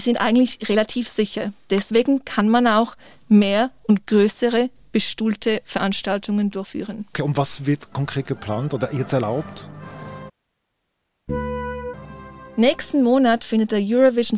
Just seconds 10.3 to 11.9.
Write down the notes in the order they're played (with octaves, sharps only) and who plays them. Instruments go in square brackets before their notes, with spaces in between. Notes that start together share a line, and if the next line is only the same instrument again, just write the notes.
[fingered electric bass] D2 [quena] B4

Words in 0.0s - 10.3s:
sind eigentlich relativ sicher. Deswegen kann man auch mehr und größere bestuhlte Veranstaltungen durchführen. Okay, und was wird konkret geplant oder jetzt erlaubt?